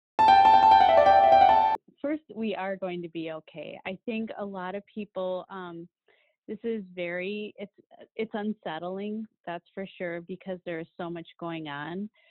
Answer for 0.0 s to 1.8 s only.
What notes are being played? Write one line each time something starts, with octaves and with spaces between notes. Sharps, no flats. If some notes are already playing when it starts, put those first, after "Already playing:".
A5
G5
A5
G5
A5
G5
F#5
E5
D5
G5
E5
G5
F#5
A5